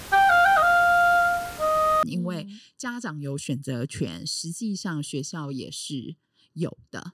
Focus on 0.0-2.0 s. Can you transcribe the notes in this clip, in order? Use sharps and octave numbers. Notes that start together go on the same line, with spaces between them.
G5
F5
G5
D#5
F5
D#5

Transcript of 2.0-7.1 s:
因为家长有选择权，实际上学校也是有的。